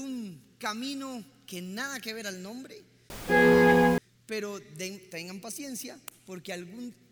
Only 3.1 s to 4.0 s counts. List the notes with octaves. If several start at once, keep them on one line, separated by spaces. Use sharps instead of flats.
F3 B3 G#4